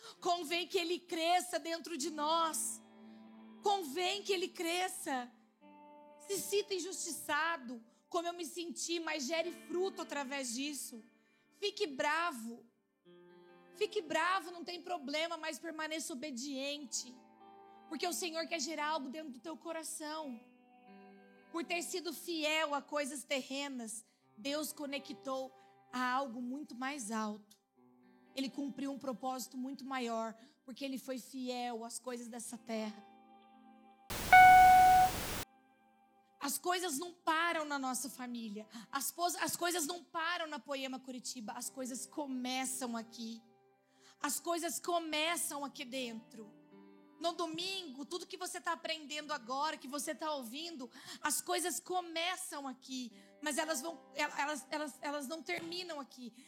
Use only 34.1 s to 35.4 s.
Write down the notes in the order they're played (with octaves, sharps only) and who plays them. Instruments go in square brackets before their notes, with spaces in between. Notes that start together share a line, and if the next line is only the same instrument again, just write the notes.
[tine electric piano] F#5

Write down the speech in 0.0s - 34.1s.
Convém que Ele cresça dentro de nós. Convém que Ele cresça. Se sinta injustiçado como eu me senti, mas gere fruto através disso. Fique bravo. Fique bravo, não tem problema, mas permaneça obediente. Porque o Senhor quer gerar algo dentro do teu coração. Por ter sido fiel a coisas terrenas, Deus conectou a algo muito mais alto. Ele cumpriu um propósito muito maior, porque ele foi fiel às coisas dessa terra.